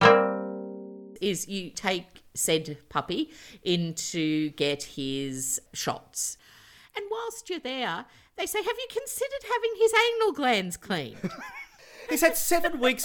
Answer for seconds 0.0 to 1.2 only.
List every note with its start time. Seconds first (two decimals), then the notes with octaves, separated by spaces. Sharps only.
0.01 G3 A#3 C4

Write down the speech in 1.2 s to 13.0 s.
is you take said puppy in to get his shots. And whilst you're there, they say, Have you considered having his anal glands cleaned? He's had seven weeks